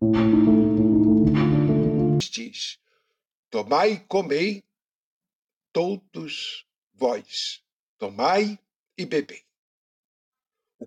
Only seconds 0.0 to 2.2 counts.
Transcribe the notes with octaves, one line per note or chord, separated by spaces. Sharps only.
A2
A2
D#4
A3
A2
A2
D#4
A3
D3
F4
D4
A3
D3
F4